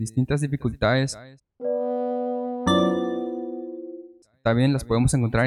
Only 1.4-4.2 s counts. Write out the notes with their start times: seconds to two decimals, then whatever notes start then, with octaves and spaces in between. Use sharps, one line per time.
1.61 B3 B4 D5
2.66 F#2 E4 F4 C5 D5 A6